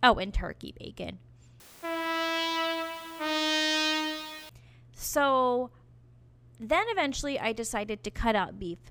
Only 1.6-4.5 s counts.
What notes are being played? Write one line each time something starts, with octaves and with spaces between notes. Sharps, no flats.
E4
D#4